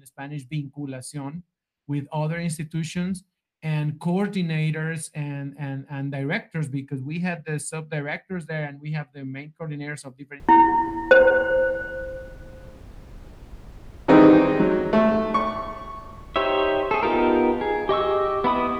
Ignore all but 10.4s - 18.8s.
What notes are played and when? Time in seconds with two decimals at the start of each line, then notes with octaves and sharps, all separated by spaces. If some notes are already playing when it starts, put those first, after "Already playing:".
10.49 E4
11.11 C5
14.08 D#3 E3 G3 G#3 C4 D#4
14.59 F#3
14.93 A3
15.34 C#6
16.36 D#4 G4 C5 C#5 E5
16.91 G#4 A4
17.03 B3 D#4 F4 G4 A#4
17.61 G#4
17.89 G4 D#5 C#6 E6
18.44 B3 E4 B5 D#6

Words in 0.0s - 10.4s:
in spanish vinculación with other institutions and coordinators and and and directors because we had the sub directors there and we have the main coordinators of different